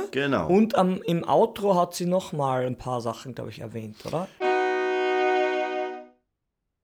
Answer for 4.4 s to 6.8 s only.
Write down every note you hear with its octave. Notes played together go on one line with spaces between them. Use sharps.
B3 D#4 F#4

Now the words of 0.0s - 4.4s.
Genau. Und am, im Outro hat sie noch mal ein paar Sachen, glaube ich, erwähnt, oder?